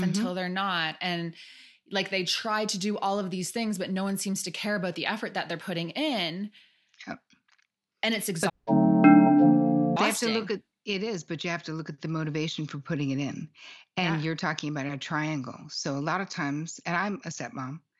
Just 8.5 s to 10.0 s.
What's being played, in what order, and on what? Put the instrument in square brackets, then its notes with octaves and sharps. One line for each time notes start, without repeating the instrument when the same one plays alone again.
[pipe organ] D3 F#3 A3 C4 D#4
[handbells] D4
[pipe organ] D3 F3 A#3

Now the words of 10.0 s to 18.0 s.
But they have to look at it is, but you have to look at the motivation for putting it in. And yeah. you're talking about a triangle. So a lot of times, and I'm a stepmom,